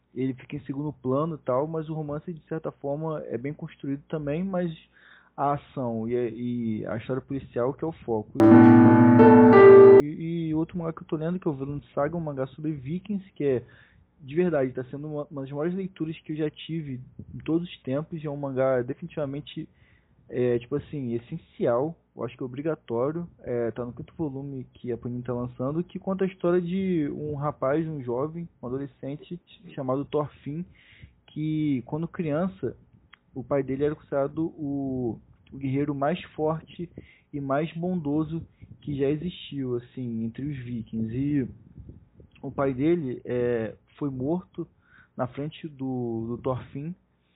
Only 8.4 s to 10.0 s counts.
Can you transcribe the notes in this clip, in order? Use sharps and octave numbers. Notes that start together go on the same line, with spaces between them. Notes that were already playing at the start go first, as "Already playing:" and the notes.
Already playing: A2 D4
B2
B2
B2 A4
B2 G4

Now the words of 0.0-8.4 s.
ele fica em segundo plano e tal, mas o romance, de certa forma, é bem construído também, mas a ação e a, e a história policial que é o foco.